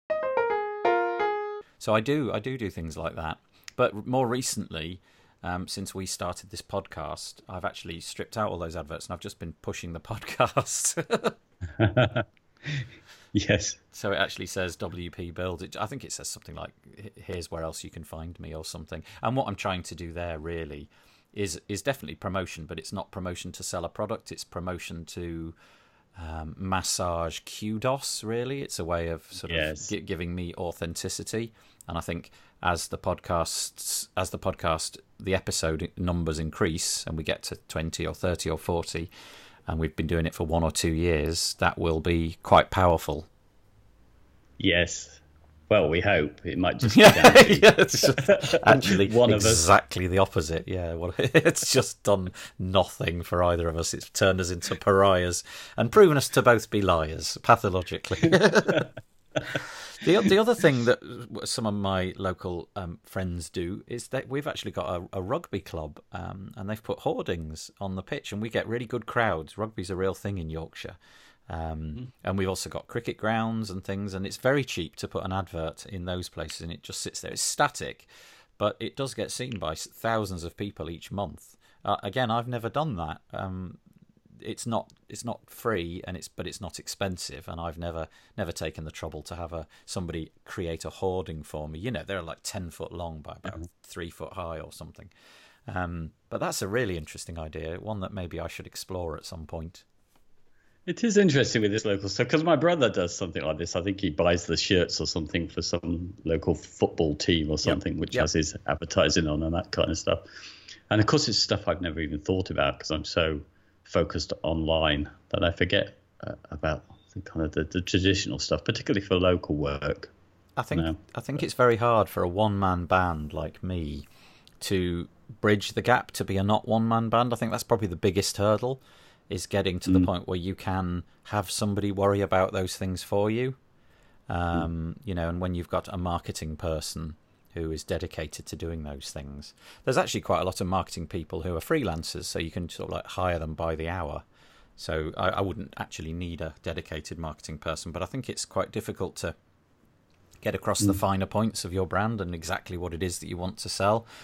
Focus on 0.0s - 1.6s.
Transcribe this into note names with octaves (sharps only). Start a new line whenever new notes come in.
D#5
C5
A#4
G#4
F4 A#4
G#4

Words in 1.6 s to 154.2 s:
So I do I do do things like that. But more recently, um, since we started this podcast, I've actually stripped out all those adverts and I've just been pushing the podcast. Yes. So it actually says WP Build. It, I think it says something like "Here's where else you can find me" or something. And what I'm trying to do there really is is definitely promotion, but it's not promotion to sell a product. It's promotion to um, massage kudos. Really, it's a way of sort yes. of giving me authenticity. And I think as the podcasts, as the podcast, the episode numbers increase, and we get to twenty or thirty or forty and we've been doing it for one or two years, that will be quite powerful. Yes. Well, we hope it might just yeah, yeah actually one exactly the opposite. Yeah, well, it's just done nothing for either of us. It's turned us into pariahs and proven us to both be liars pathologically. The the other thing that some of my local um, friends do is that we've actually got a, a rugby club, um, and they've put hoardings on the pitch, and we get really good crowds. Rugby's a real thing in Yorkshire. Um, mm. And we've also got cricket grounds and things, and it's very cheap to put an advert in those places, and it just sits there. It's static, but it does get seen by thousands of people each month. Uh, again, I've never done that. Um, it's not it's not free and it's but it's not expensive and I've never never taken the trouble to have a somebody create a hoarding for me. You know, they're like ten foot long by about mm-hmm. three foot high or something. Um, but that's a really interesting idea, one that maybe I should explore at some point. It is interesting with this local stuff because my brother does something like this. I think he buys the shirts or something for some local football team or something, yep. which yep. has his advertising on and that kind of stuff. And of course, it's stuff I've never even thought about because I'm so focused online that I forget uh, about the kind of the, the, traditional stuff, particularly for local work. I think you know? I think it's very hard for a one man band like me to bridge the gap to be a not one man band. I think that's probably the biggest hurdle is getting to mm. the point where you can have somebody worry about those things for you. Um, mm. You know, and when you've got a marketing person who is dedicated to doing those things. There's actually quite a lot of marketing people who are freelancers, so you can sort of like hire them by the hour. So I, I wouldn't actually need a dedicated marketing person, but I think it's quite difficult to get across mm. the finer points of your brand and exactly what it is that you want to sell